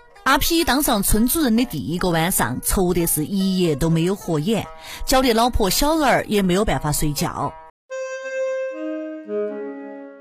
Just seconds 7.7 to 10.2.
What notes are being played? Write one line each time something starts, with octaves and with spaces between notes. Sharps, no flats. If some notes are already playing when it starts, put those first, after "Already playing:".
C5
C5
D#4
G#3
C#4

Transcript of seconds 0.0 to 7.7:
阿皮当上村主任的第一个晚上，愁得是一夜都没有合眼，叫得老婆小儿也没有办法睡觉，